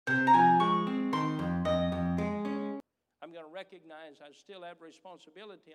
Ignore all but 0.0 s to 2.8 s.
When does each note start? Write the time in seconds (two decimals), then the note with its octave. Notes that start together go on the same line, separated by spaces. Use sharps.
0.07 C3 C5
0.27 A#5
0.34 F3 G#5
0.60 G#3 C#6
0.87 C4
1.13 D#3 C6
1.39 F2
1.65 F2 D#5
1.92 F2
2.18 G#3
2.45 C#4